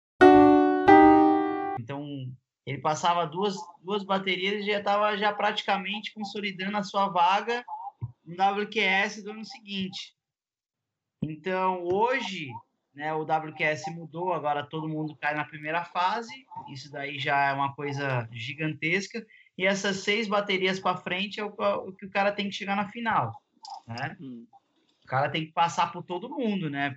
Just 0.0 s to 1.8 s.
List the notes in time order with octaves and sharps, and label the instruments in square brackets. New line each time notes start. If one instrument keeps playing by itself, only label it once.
[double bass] D4 [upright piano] F#4
[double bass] D#4 [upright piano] G4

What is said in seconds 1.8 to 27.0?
Então ele passava duas, duas baterias e já estava já praticamente consolidando a sua vaga no WQS do ano seguinte. Então hoje, né, o WQS mudou, agora todo mundo cai na primeira fase, isso daí já é uma coisa gigantesca, e essas seis baterias para frente é o, o que o cara tem que chegar na final, né? Hum. O cara tem que passar por todo mundo, né?